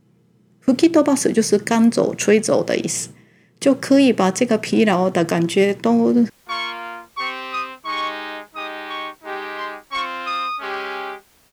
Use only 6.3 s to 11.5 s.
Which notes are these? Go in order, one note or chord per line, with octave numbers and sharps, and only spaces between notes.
A#3 F4 C#6
C4 G4 C#6
D#6
G#3 D#4 G4 C#6
G#3 D#4 G4 D#6
C#6
G#3 D#4 G4
C6
C4 F4 C#6
D#6
G#3 C#4 G4